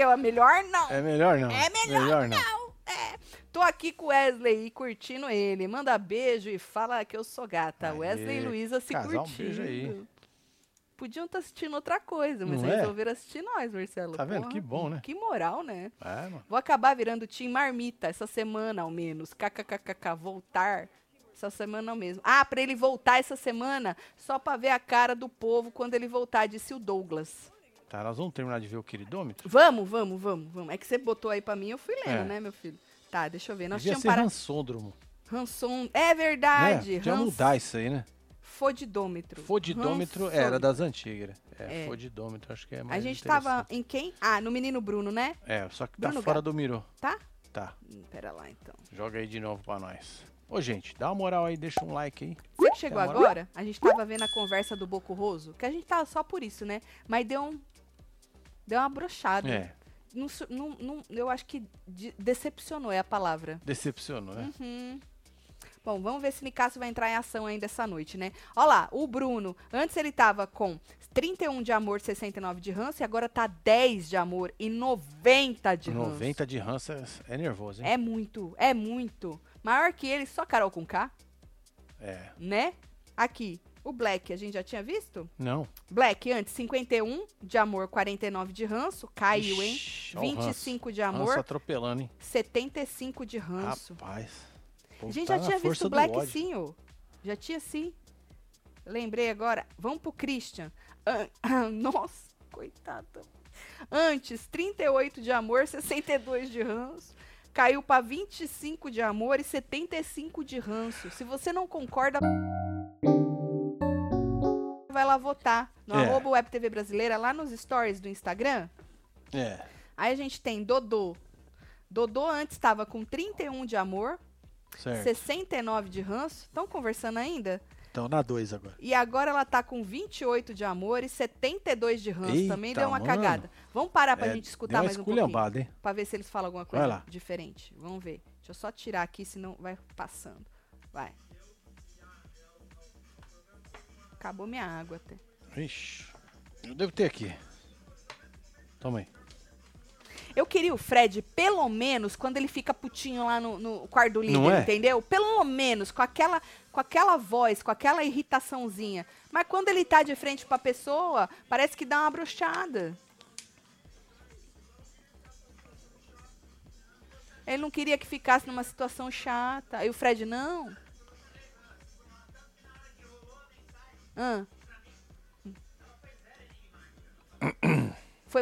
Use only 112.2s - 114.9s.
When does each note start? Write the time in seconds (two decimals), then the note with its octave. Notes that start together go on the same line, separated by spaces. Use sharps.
112.21 F#2 D#4 F5 F#5
113.03 D3 D#3 C4 D4 G4
113.81 F2 D4 C#5 A5
114.10 G1 A#2 C#4 F#4
114.42 C#4 F#4 G#4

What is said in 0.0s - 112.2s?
é a melhor não. É melhor não. É melhor não. não. Tô aqui com o Wesley e curtindo ele. Manda beijo e fala que eu sou gata. Aê, Wesley e Luísa se casal, um curtindo. beijo aí. Podiam estar assistindo outra coisa, mas Não é? resolveram assistir nós, Marcelo. Tá vendo? Porra, Que bom, né? Que moral, né? É, mano. Vou acabar virando Tim Marmita essa semana, ao menos. KKKKK, voltar essa semana mesmo. Ah, pra ele voltar essa semana, só pra ver a cara do povo quando ele voltar, disse o Douglas. Tá, nós vamos terminar de ver o queridômetro? Vamos, vamos, vamos, vamos. É que você botou aí pra mim, eu fui lendo, É. né, meu filho? Tá, deixa eu ver. Nós Devia tínhamos ser para... rançôdromo. Ransom. É verdade. né? Podia Hans- mudar isso aí, né? Fodidômetro. Fodidômetro era das antigas. É, É. fodidômetro, acho que é A mais gente tava em quem? Ah, no menino Bruno, né? É, só que tá Bruno fora Gato. do Miro. Tá? Tá, Hum, Pera lá, então. joga aí de novo pra nós. Ô, gente, dá uma moral aí, deixa um like aí. Você que chegou agora, a gente tava vendo a conversa do Boco Roso, que a gente tava só por isso, né? Mas deu um. Deu uma brochada. É, Não não- não- eu acho que de- decepcionou é a palavra. decepcionou, né? Uhum. Bom, vamos ver se Nicasso vai entrar em ação ainda essa noite, né? Olha lá, o Bruno, antes ele tava com 31 de amor, 69 de ranço, e agora tá 10 de amor e 90 de ranço. 90 de ranço é- é nervoso, hein? É muito, é muito. Maior que ele, só Carol com K, É. né? Aqui, o Black, a gente já tinha visto? Não. Black, antes, 51 de amor, 49 de ranço. Caiu, hein? Ixi, ó o ranço. 25 de Ranço amor, atropelando, hein? 75 de ranço. Rapaz. A gente já tinha visto o Black sim, ô. Já tinha sim. Lembrei agora. Vamos pro Christian. An- Nossa, coitado. Antes, 38 de amor, 62 de ranço. Caiu pra 25 de amor e 75 de ranço. Se você não concorda,